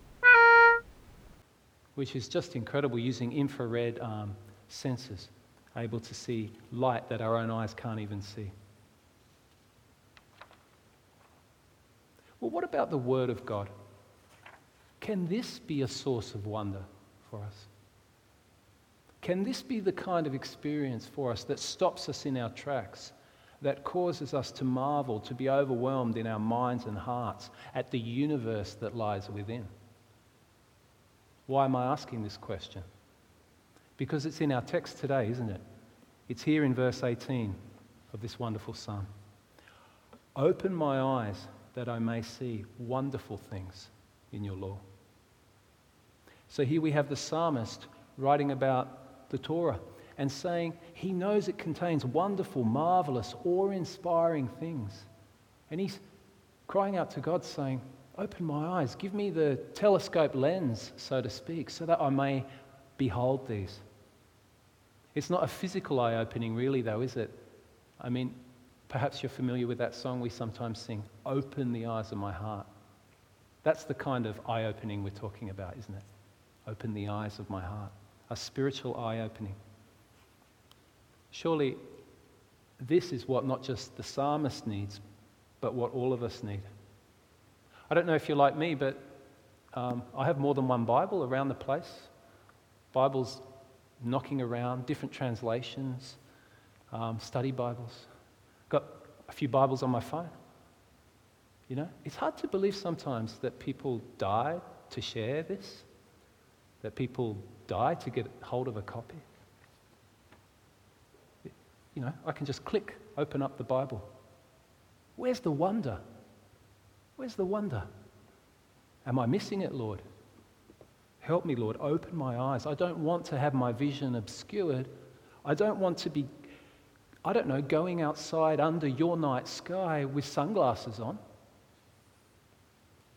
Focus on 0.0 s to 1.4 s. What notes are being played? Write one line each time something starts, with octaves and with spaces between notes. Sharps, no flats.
B4
A#4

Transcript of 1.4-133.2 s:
which is just incredible using infrared um, sensors, able to see light that our own eyes can't even see. Well, what about the Word of God? Can this be a source of wonder for us? Can this be the kind of experience for us that stops us in our tracks that causes us to marvel, to be overwhelmed in our minds and hearts at the universe that lies within. Why am I asking this question? Because it's in our text today, isn't it? It's here in verse 18 of this wonderful psalm. Open my eyes that I may see wonderful things in your law. So here we have the psalmist writing about the Torah and saying he knows it contains wonderful, marvelous, awe inspiring things. And he's crying out to God, saying, Open my eyes, give me the telescope lens, so to speak, so that I may behold these. It's not a physical eye opening, really, though, is it? I mean, perhaps you're familiar with that song we sometimes sing, Open the Eyes of My Heart. That's the kind of eye opening we're talking about, isn't it? Open the eyes of my heart. A spiritual eye opening. Surely, this is what not just the psalmist needs, but what all of us need. I don't know if you're like me, but um, I have more than one Bible around the place. Bibles knocking around, different translations, um, study Bibles. Got a few Bibles on my phone. You know, it's hard to believe sometimes that people die to share this, that people die to get hold of a copy. You know, I can just click, open up the Bible. Where's the wonder? Where's the wonder? Am I missing it, Lord? Help me, Lord. Open my eyes. I don't want to have my vision obscured. I don't want to be, I don't know, going outside under your night sky with sunglasses on.